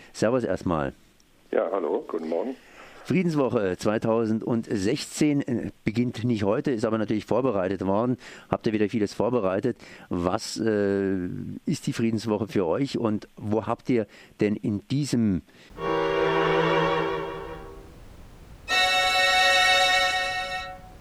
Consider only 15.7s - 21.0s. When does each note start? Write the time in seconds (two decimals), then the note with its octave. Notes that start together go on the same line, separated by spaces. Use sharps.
15.80 E3 G4 A#4 C#5
18.70 C#5 F#5 E6 A#6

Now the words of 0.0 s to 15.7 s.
Servus erstmal. Ja, hallo, guten Morgen. Friedenswoche 2016 äh, beginnt nicht heute, ist aber natürlich vorbereitet worden. Habt ihr wieder vieles vorbereitet? Was äh, ist die Friedenswoche für euch und wo habt ihr denn in diesem